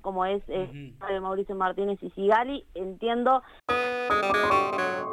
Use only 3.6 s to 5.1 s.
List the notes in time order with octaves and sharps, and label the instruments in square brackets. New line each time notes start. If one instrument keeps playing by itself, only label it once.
[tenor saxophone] B3 [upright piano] D#6
[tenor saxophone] G#3 [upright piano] D#6
[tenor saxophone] G3
[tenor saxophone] G#3 [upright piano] D6
[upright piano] C6
[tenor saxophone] G3 [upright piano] C#6
[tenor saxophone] G3
F#3